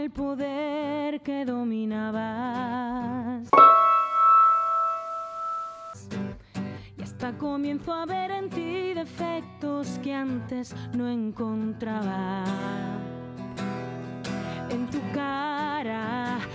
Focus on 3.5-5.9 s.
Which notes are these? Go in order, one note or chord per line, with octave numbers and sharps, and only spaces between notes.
E5 C#6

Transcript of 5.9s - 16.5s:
Comienzo a ver en ti defectos que antes no encontraba. En tu cara,